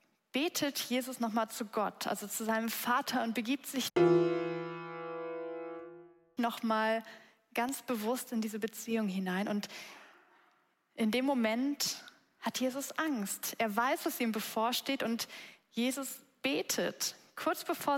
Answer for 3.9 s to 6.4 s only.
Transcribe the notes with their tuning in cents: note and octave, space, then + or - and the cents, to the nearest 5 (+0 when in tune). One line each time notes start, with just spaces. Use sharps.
E3 +0 F4 +0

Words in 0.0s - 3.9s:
betet Jesus nochmal zu Gott, also zu seinem Vater und begibt sich